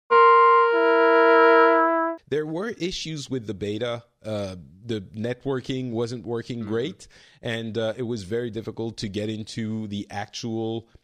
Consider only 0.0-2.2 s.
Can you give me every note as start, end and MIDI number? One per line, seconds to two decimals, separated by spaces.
0.12 1.87 70
0.12 0.65 84
0.75 2.12 64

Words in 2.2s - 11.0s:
There were issues with the beta. Uh, the networking wasn't working mm-hmm. great, and uh, it was very difficult to get into the actual